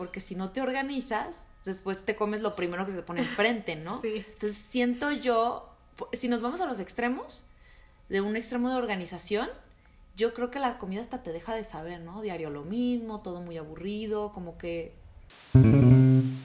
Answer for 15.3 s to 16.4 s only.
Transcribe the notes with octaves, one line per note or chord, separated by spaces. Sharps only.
C3
A2
C#3
B2
C3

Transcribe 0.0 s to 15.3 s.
Porque si no te organizas, después te comes lo primero que se pone enfrente, ¿no? Sí. Entonces siento yo si nos vamos a los extremos, de un extremo de organización, yo creo que la comida hasta te deja de saber, ¿no? Diario lo mismo, todo muy aburrido, como que